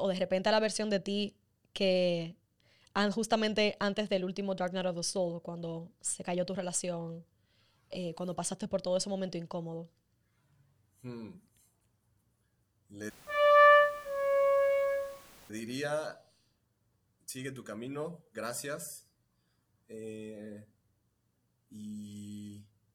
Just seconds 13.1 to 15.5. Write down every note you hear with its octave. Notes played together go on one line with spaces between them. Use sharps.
D5
C#5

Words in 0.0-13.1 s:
O de repente a la versión de ti que justamente antes del último Dark Night of the Soul, cuando se cayó tu relación, eh, cuando pasaste por todo ese momento incómodo. Hmm. Le